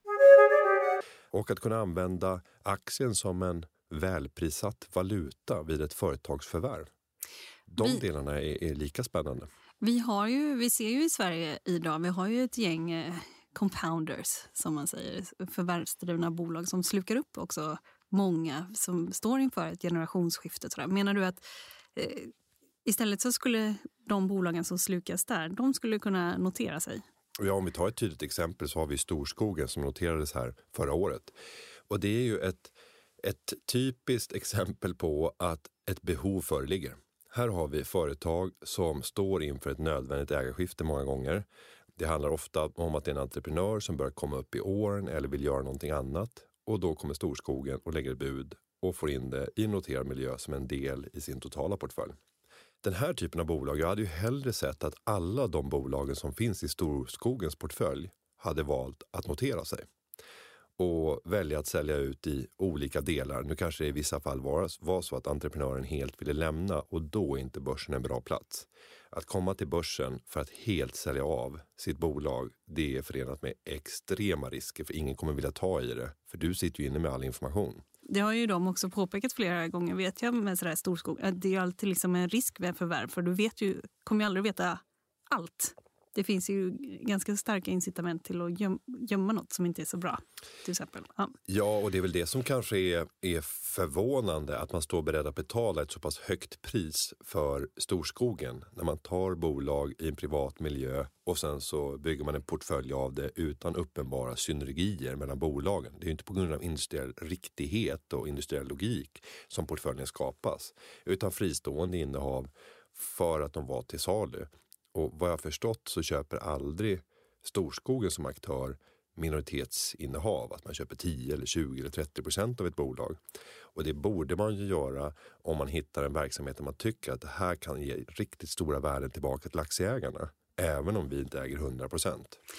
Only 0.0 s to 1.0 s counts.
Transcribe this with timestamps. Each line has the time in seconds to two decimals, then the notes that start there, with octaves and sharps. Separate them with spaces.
0.05 G#4
0.18 C#5
0.37 G#4
0.50 D5
0.64 G4
0.80 F#5